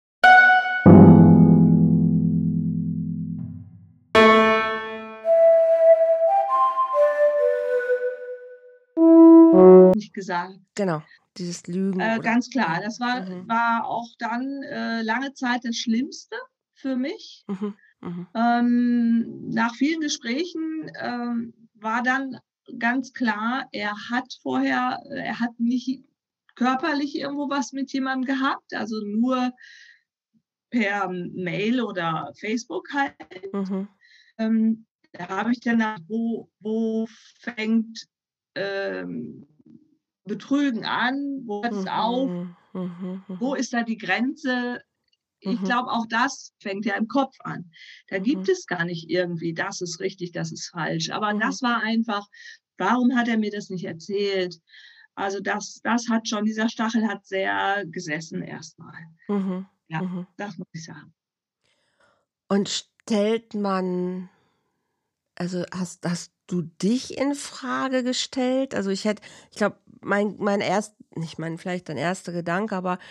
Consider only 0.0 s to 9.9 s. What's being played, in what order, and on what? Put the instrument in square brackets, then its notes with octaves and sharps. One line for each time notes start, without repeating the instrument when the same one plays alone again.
[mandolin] F#5
[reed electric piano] G2 E3 F3 G#3 B3
[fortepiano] A3
[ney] E5
G5
C6
D5
B4
[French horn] E4
F#3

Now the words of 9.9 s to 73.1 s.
nicht gesagt? Genau. Dieses Lügen. Äh, ganz klar, das war, Mhm. war auch dann äh, lange Zeit das Schlimmste für mich. Mhm. Mhm. Ähm, nach vielen Gesprächen ähm, war dann ganz klar, er hat vorher, er hat nicht körperlich irgendwo was mit jemandem gehabt, also nur per Mail oder Facebook halt. Mhm. Ähm, da habe ich dann nach, wo, wo fängt ähm, Betrügen an, wo hört es auf, Mhm. Mhm. wo ist da die Grenze? Ich Mhm. glaube, auch das fängt ja im Kopf an. Da Mhm. gibt es gar nicht irgendwie, das ist richtig, das ist falsch. Aber Mhm. das war einfach, warum hat er mir das nicht erzählt? Also das, das hat schon, dieser Stachel hat sehr gesessen erstmal. Mhm. Ja. Mhm. Das muss ich sagen. Und stellt man, also hast, hast du dich in Frage gestellt? Also ich hätte, ich glaube, mein, mein erst, nicht mein, vielleicht dein erster Gedanke, aber